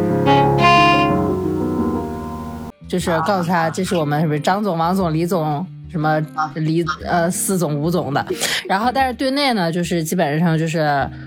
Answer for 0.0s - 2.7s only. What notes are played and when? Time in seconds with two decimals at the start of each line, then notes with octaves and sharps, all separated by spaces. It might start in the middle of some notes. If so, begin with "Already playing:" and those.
Already playing: G#2 F3
0.09 C#3
0.26 C#2 C#4
0.43 C#2
0.59 G#3 F4
0.76 D#3
0.93 C#4
1.10 F#2
1.27 F#3
1.43 D#3
1.60 B3
1.78 D#2
1.95 A#3